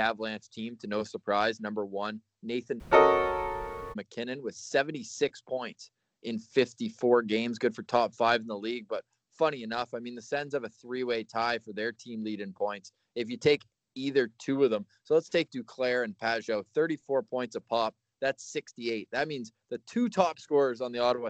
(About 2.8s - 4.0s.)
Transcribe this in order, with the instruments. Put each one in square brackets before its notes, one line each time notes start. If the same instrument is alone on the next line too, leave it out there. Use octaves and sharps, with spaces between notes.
[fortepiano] C#4 F#4 A4 A#4 D#5